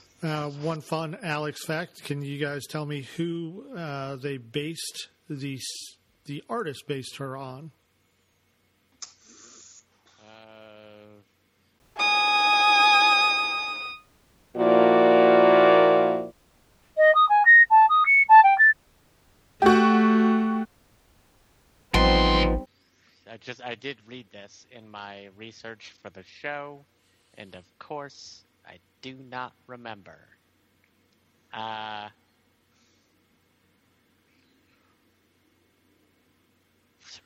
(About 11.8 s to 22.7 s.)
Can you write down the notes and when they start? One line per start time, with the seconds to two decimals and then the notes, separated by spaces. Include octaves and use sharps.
11.99 G#5 D#6
14.56 A#2 F3 A#3 E4 F#4 D5
16.97 D#5
17.14 D#6
17.29 G#5
17.45 A#6
17.70 A5
17.89 D#6
18.05 C#7
18.29 A5
18.43 G5
18.58 A6
19.62 A3 F#4 G4
21.94 A1 D2 F3 G3 B3 C4 D#4 C6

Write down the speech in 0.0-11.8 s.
uh, one fun Alex fact. Can you guys tell me who uh, they based the s- the artist based her on? Uh,